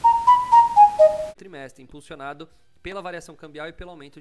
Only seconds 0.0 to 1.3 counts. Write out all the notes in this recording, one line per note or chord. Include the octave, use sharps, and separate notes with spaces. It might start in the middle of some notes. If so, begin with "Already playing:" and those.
A#5
B5
A#5
G#5
D#5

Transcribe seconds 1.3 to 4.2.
trimestre, impulsionado pela variação cambial e pelo aumento